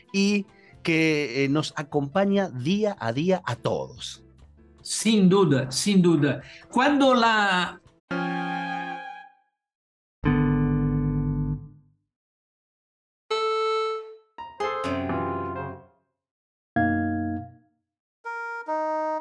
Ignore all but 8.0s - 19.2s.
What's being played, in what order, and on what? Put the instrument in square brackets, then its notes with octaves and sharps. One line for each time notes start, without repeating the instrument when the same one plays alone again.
[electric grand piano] F3 C#4 F6 [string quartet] G5 G#5
[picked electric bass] G#1 D3 B3
[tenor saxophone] A4
[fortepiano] A#5
[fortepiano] G#4 A4 [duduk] C5 [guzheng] C6
[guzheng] F#2 C3
[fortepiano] E3 [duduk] F4
[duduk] C#3 [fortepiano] C5
[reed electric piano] F#2 B2 A#3 D#4 F5 G#6
[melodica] A#4
D#4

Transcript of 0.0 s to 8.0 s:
y que eh, nos acompaña día a día a todos. Sin duda, sin duda. Cuando la,